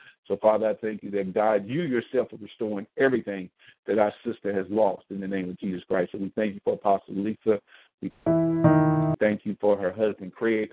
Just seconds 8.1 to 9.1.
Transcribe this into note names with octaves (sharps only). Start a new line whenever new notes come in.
E3 E4
D#3 D#4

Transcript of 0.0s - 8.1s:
So Father, I thank you that God, you yourself are restoring everything that our sister has lost in the name of Jesus Christ. So we thank you for Apostle Lisa. We